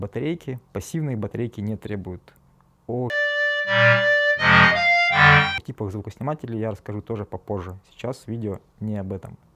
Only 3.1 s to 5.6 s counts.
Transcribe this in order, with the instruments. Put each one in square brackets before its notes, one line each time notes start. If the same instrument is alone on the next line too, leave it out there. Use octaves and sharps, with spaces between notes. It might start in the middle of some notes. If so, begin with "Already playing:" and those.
Already playing: [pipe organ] D5
A#2 G3 D5
F2 C3 F3 G#3 D#5
F5
F2 D3 G3 G5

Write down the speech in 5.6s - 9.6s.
типах звукоснимателей я расскажу тоже попозже. Сейчас видео не об этом.